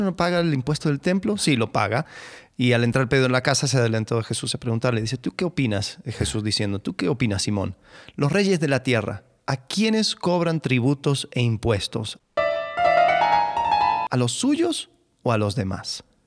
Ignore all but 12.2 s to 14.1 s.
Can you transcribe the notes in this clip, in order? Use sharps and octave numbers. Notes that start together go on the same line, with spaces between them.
D5 E5
F5
D5 E5
D#5 F5
E5 F#5
G#5 A#5
G#5 A#5
A#5
A5
G#5 A#5
A5 B5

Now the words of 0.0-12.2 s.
no paga el impuesto del templo? Sí, lo paga. Y al entrar Pedro en la casa se adelantó a Jesús a preguntarle, dice, ¿tú qué opinas? Jesús diciendo, ¿tú qué opinas, Simón? Los reyes de la tierra ¿a quiénes cobran tributos e impuestos?